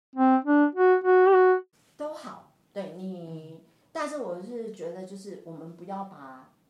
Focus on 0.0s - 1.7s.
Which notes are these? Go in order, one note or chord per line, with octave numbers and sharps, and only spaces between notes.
C4
D4
F#4
F#4
G4
F#4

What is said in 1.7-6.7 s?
都好。对你，但是我是觉得，就是我们不要把